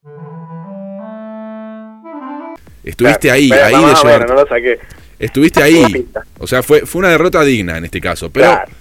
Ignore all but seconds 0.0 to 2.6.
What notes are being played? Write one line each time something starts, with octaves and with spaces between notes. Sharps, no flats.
D3
E3
D3
E3
E3
G3
A3
E4
D4
C4
D4
E4